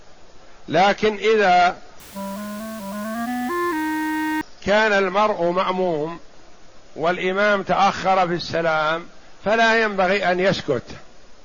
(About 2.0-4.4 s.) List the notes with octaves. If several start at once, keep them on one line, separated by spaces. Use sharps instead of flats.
G3
G#3
A3
G3
G#3
A3
A#3
B3
F4
D#4